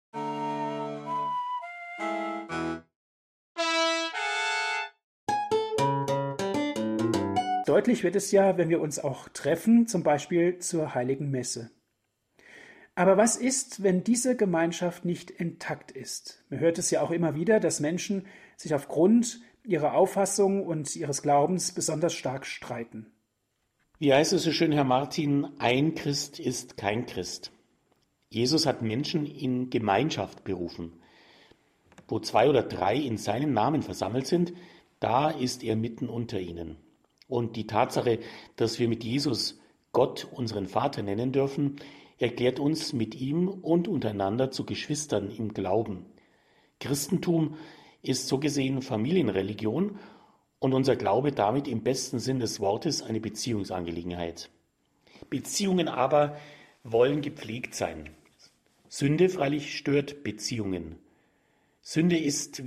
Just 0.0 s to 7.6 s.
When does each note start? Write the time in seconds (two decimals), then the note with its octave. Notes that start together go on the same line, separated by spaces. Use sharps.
0.15 D3 A3 A#5
1.07 B5
1.61 F5
1.98 G#3 A3 E4
2.49 E2 B2 E3
3.58 E4
4.14 G#4 A4 F5 F#5 G#5 A5
5.29 G#5
5.51 A4
5.78 C#3
6.08 C#3
6.39 G3
6.54 D4
6.76 A2
6.99 A#2
7.14 G2
7.36 F#5